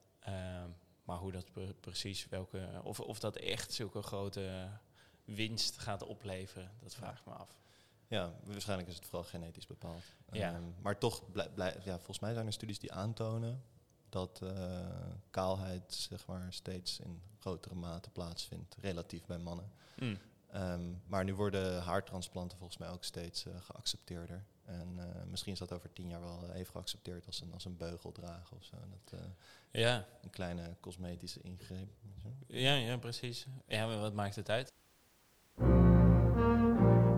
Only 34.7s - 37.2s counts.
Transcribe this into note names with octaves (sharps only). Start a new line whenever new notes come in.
C2 A#2 F3
G#2 A#3
A#1 A#2 G3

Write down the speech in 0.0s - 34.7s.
Ehm, maar hoe dat pre- precies, welke, of, of dat echt zulke grote winst gaat opleveren, dat vraag ik me af. Ja, waarschijnlijk is het vooral genetisch bepaald. Ja. Ehm, maar toch, blij, blij- ja, volgens mij zijn er studies die aantonen dat eh, kaalheid zeg maar, steeds in grotere mate plaatsvindt, relatief bij mannen. Mm. Ehm, maar nu worden haartransplanten volgens mij ook steeds eh, geaccepteerder. En eh, misschien is dat over tien jaar wel even geaccepteerd als een, als een beugel dragen of zo. Dat, eh, Ja, een kleine cosmetische ingreep. Ja, ja, precies. Ja, maar wat maakt het uit?